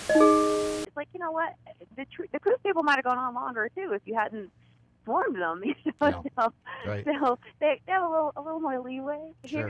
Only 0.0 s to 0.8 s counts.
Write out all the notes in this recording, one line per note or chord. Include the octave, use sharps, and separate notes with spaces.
D#5
D#4
G#4